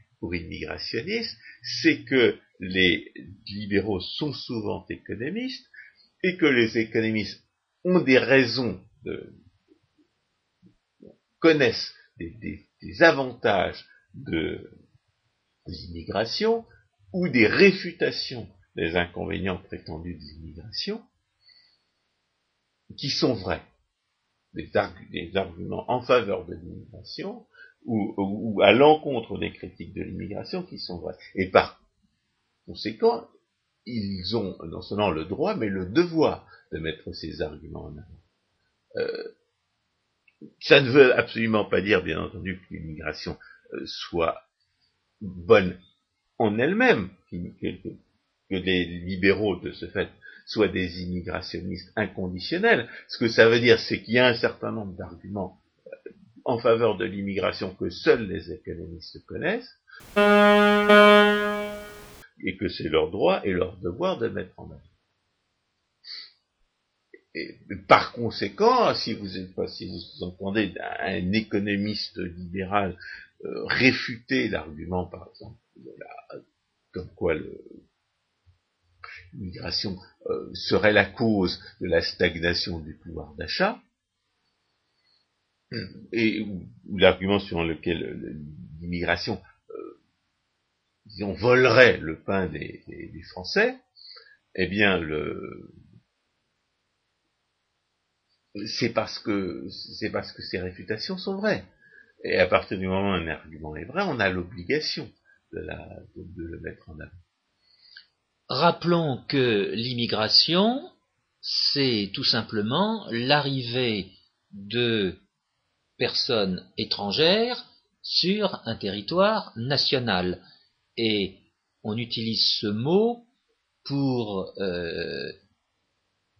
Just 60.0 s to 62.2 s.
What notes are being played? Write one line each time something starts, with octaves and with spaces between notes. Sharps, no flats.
G#3
G#3